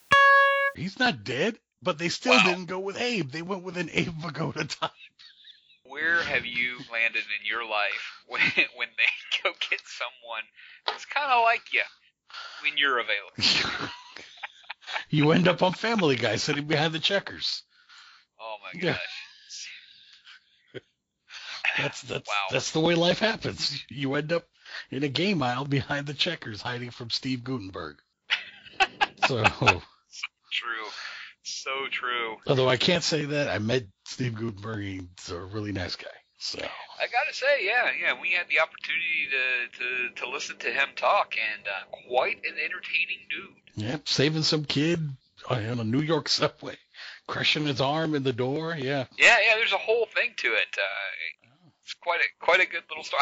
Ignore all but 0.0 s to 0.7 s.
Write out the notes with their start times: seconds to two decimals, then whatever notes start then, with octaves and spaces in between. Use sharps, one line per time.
0.12 C#5